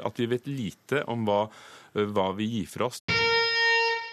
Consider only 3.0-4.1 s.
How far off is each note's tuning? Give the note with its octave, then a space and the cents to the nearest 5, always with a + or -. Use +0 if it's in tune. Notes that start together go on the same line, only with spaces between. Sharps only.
A#4 -20